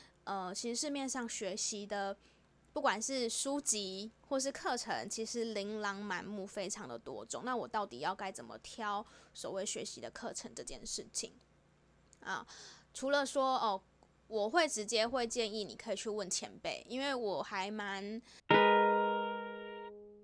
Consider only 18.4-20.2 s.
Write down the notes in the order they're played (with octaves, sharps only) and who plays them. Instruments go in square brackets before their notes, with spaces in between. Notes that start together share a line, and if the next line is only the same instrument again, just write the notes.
[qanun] G#3 B4 [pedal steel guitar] A#4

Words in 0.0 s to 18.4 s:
呃，其实市面上学习的，不管是书籍或是课程，其实琳琅满目，非常的多种。那我到底要该怎么挑所谓学习的课程这件事情？啊，除了说哦。”我会直接会建议你可以去问前辈，因为我还蛮